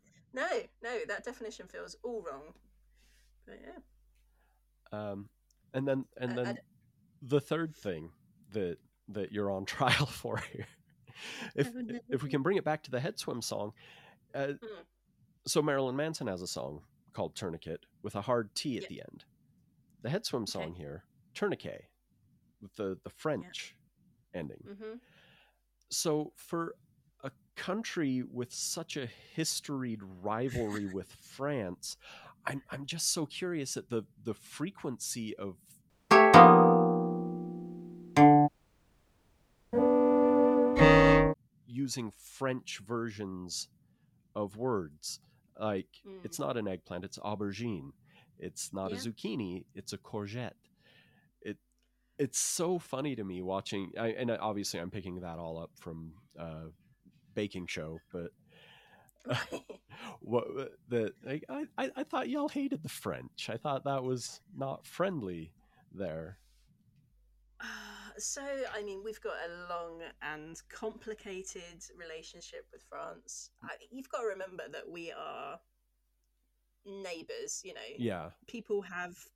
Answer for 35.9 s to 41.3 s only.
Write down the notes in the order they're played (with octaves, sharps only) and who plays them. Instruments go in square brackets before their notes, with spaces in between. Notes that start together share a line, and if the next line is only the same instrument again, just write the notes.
[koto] A3 G4 C#5 E5
F3 A#3 B3 D#4
D3
[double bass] B3 D4
[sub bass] F#1 [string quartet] D#3 C#4